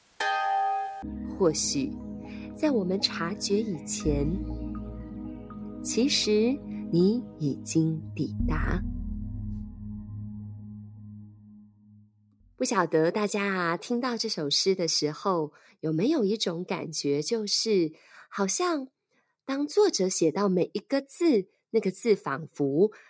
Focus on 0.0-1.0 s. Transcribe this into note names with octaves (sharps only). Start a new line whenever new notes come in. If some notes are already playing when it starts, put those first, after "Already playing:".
G#4 D#5 G5 A5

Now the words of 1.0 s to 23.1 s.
或许在我们察觉以前，其实你已经抵达。不晓得大家啊，听到这首诗的时候，有没有一种感觉，就是好像当作者写到每一个字，那个字仿佛